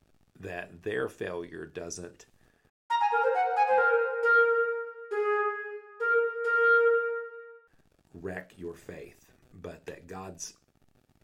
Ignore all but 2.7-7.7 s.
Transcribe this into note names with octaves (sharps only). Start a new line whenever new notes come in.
A#5
G#5
A#4
C5
F#5
G#5
C5
A#4
A#4
G#4
A#4
A#4